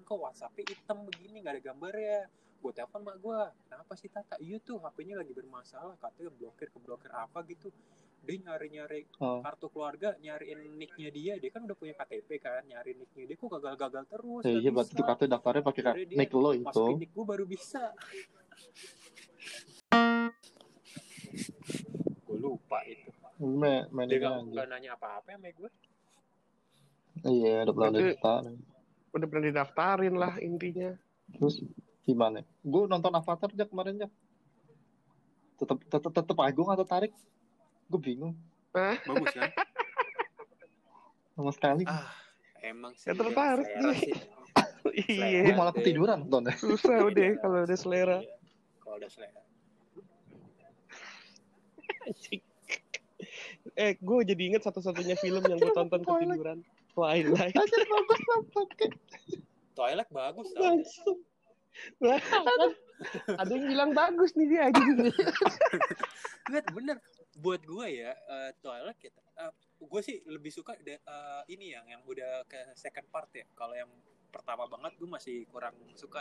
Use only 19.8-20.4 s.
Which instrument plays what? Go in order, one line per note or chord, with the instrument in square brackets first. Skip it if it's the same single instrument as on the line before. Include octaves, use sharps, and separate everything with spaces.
[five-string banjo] A#3